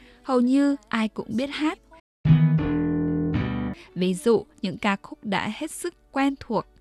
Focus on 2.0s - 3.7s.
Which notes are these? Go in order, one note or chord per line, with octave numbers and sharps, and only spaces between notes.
D#3 E3 B3
E1 D4
D2 B2 G3